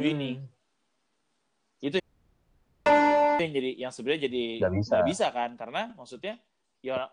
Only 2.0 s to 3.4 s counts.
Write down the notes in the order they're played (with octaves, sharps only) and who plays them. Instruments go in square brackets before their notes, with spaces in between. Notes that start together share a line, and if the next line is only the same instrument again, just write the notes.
[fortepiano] D4 [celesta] A5 A#5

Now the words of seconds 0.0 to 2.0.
ini? Itu